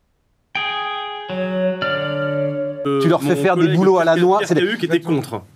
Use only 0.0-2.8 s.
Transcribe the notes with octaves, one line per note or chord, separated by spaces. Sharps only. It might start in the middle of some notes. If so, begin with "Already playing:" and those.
G#4 G5
F#3 C#5
D3 C#5 D5 F6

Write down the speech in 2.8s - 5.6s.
tu leur fais faire des boulots à la noix. C'est des... qui était contre.